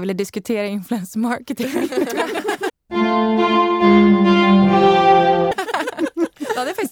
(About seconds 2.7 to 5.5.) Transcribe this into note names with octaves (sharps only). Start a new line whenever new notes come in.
A3 F4
F4
G#3 F4
G3
F4
G3
F3 G4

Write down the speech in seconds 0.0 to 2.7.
ville diskutera influencer marketing.